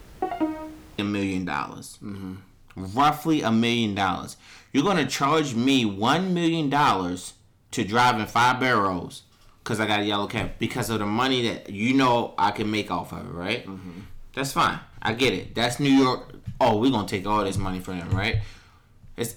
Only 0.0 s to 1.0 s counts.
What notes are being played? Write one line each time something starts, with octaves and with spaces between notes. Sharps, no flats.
F#4
F5
D#4